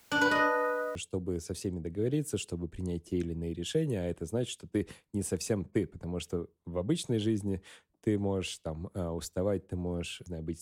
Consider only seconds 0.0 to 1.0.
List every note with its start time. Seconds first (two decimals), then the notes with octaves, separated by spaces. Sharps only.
0.12 D4
0.21 B4
0.31 D#5